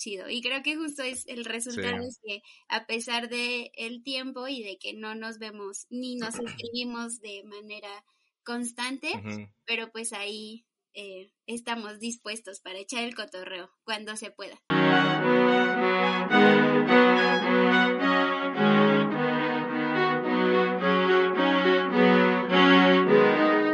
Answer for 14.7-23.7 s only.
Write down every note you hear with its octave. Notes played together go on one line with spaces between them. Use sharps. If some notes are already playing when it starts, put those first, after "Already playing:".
Already playing: D#3 F#3 C#4
F#5
F#3 B3
F#5
B3
F#3
G#5
D#3 G#3 B3 F#5
F#3 B3 F#5
G#5
F#3 B3
F#5
F#3 C#4 D#5
D#3 G#3 C#4 F#4
D#3 B3 D#4
D#4
D#3 B3
F#4
F#3 B3 D#4
F#4
F#3 C#4 G#4
F#4
F#3 C#4 D#4
F#4
F#3 B3 G#4
F#3 C#4
F#4
D#3 G#3 B3
D#4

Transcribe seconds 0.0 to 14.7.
chido. Y creo que justo es el resultado es que a pesar de el tiempo y de que no nos vemos ni nos escribimos de manera constante, pero pues ahí eh, estamos dispuestos para echar el cotorreo cuando se pueda.